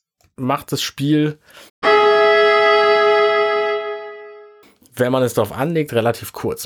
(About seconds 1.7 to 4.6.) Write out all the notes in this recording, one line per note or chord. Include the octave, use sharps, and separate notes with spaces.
G#4 E5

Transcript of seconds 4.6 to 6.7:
wenn man es darauf anlegt, relativ kurz.